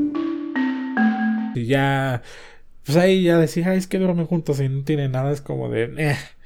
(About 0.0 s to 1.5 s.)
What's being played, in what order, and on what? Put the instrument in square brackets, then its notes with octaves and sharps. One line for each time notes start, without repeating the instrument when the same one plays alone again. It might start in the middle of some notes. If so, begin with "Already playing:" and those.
Already playing: [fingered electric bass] D4
[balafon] E4
C4
A3
C4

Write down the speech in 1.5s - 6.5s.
Y ya, pues ahí ya ay, es que duermen juntos y no tiene nada, es como de, eh,